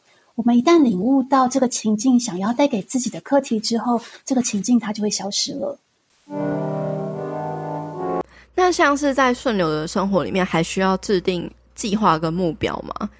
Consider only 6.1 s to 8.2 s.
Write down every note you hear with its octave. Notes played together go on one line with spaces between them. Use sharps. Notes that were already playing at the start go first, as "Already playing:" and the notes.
C3 D#3 G3 D4
G2 D#3 G#3 B3 D4
D#4
F4
F4
A2 F3 G#3 C#4 F#4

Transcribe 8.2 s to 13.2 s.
那像是在顺流的生活里面，还需要制定计划跟目标吗？